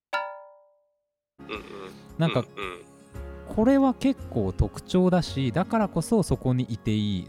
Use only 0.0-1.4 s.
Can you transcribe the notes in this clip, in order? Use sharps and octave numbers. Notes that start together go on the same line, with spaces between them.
D5 G5 A#5 B5 F6 A6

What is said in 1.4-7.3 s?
うんうん。なんかうんうんこれは結構特徴だしだからこそそこにいていい。